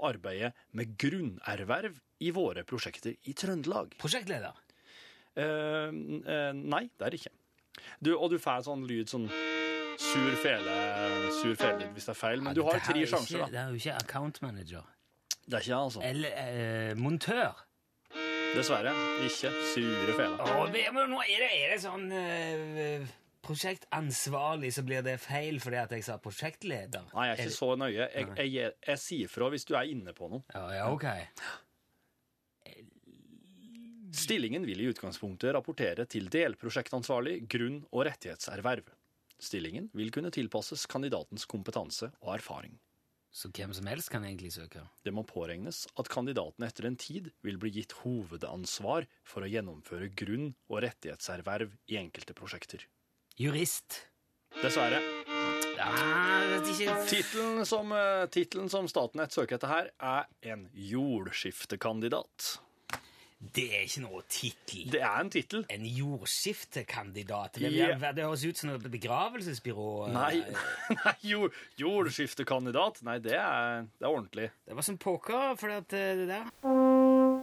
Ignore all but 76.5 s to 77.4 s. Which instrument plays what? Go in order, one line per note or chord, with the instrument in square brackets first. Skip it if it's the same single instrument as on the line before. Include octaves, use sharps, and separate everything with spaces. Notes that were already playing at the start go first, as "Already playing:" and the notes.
[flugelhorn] C4